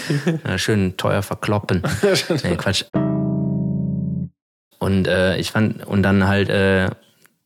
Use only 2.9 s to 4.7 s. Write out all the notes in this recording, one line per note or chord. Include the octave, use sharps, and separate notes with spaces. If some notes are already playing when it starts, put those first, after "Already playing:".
F2 C#3 G3 D#4 E5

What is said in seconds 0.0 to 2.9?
ja, schön teuer verkloppen. nee, Quatsch.